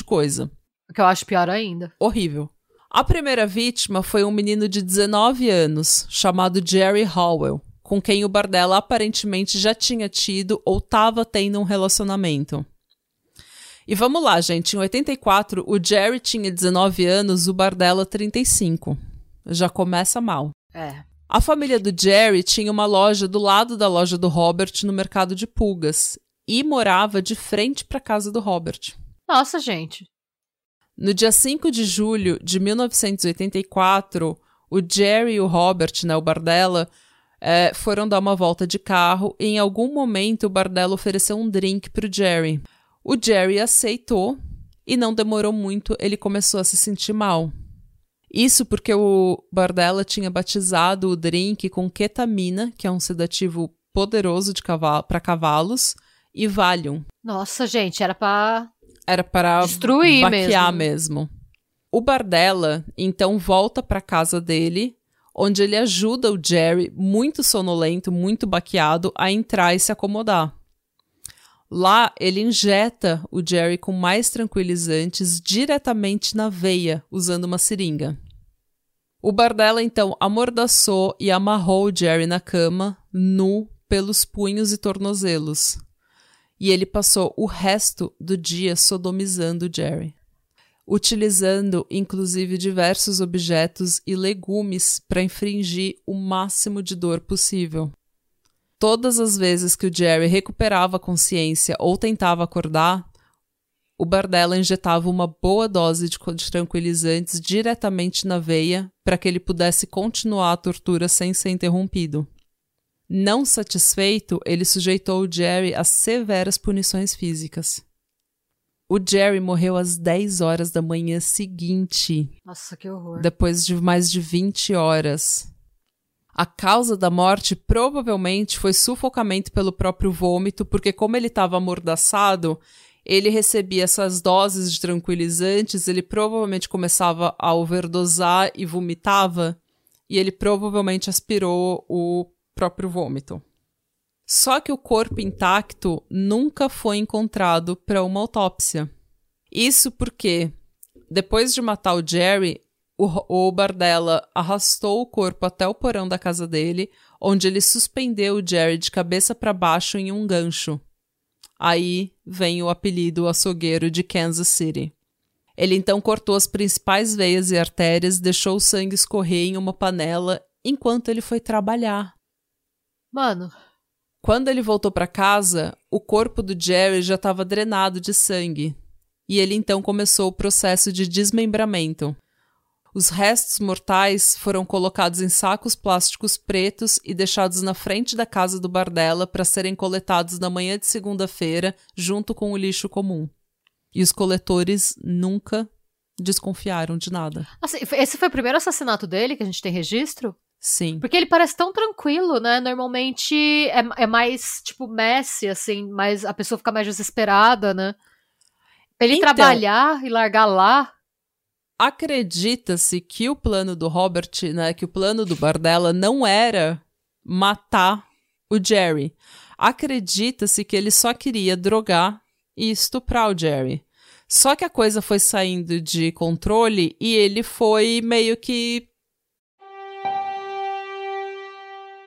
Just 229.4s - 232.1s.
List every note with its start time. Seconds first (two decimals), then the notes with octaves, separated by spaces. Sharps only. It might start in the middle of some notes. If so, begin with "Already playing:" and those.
229.63 G4
230.05 G5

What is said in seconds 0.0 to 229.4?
de coisa. O que eu acho pior ainda. Horrível. A primeira vítima foi um menino de 19 anos, chamado Jerry Howell, com quem o Bardella aparentemente já tinha tido ou estava tendo um relacionamento. E vamos lá, gente. Em 84, o Jerry tinha 19 anos, o Bardella 35. Já começa mal. É. A família do Jerry tinha uma loja do lado da loja do Robert no mercado de pulgas e morava de frente para a casa do Robert. Nossa, gente. No dia 5 de julho de 1984, o Jerry e o Robert, né, o Bardella, eh, foram dar uma volta de carro e em algum momento o Bardella ofereceu um drink para o Jerry. O Jerry aceitou e não demorou muito, ele começou a se sentir mal. Isso porque o Bardella tinha batizado o drink com ketamina, que é um sedativo poderoso para cavalos, e Valium. Nossa, gente, era pra. Era para Destruir baquear mesmo. mesmo. O Bardella, então, volta para casa dele, onde ele ajuda o Jerry, muito sonolento, muito baqueado, a entrar e se acomodar. Lá, ele injeta o Jerry com mais tranquilizantes diretamente na veia, usando uma seringa. O Bardella, então, amordaçou e amarrou o Jerry na cama, nu, pelos punhos e tornozelos. E ele passou o resto do dia sodomizando Jerry, utilizando inclusive diversos objetos e legumes para infringir o máximo de dor possível. Todas as vezes que o Jerry recuperava a consciência ou tentava acordar, o Bardella injetava uma boa dose de tranquilizantes diretamente na veia para que ele pudesse continuar a tortura sem ser interrompido. Não satisfeito, ele sujeitou o Jerry a severas punições físicas. O Jerry morreu às 10 horas da manhã seguinte, Nossa, que horror. depois de mais de 20 horas. A causa da morte provavelmente foi sufocamento pelo próprio vômito, porque como ele estava amordaçado, ele recebia essas doses de tranquilizantes, ele provavelmente começava a overdosar e vomitava, e ele provavelmente aspirou o próprio vômito. Só que o corpo intacto nunca foi encontrado para uma autópsia. Isso porque, depois de matar o Jerry, o, o Bardella arrastou o corpo até o porão da casa dele, onde ele suspendeu o Jerry de cabeça para baixo em um gancho. Aí vem o apelido açougueiro de Kansas City. Ele então cortou as principais veias e artérias, deixou o sangue escorrer em uma panela enquanto ele foi trabalhar. Mano, Quando ele voltou para casa, o corpo do Jerry já estava drenado de sangue, e ele então começou o processo de desmembramento. Os restos mortais foram colocados em sacos plásticos pretos e deixados na frente da casa do Bardella para serem coletados na manhã de segunda-feira, junto com o lixo comum. E os coletores nunca desconfiaram de nada. assim, esse foi o primeiro assassinato dele que a gente tem registro? Sim. Porque ele parece tão tranquilo, né? Normalmente é, é mais, tipo, messy, assim, mas a pessoa fica mais desesperada, né? Ele Então- trabalhar e largar lá. Acredita-se que o plano do Robert, né, que o plano do Bardella não era matar o Jerry. Acredita-se que ele só queria drogar e estuprar o Jerry. Só que a coisa foi saindo de controle e ele foi meio que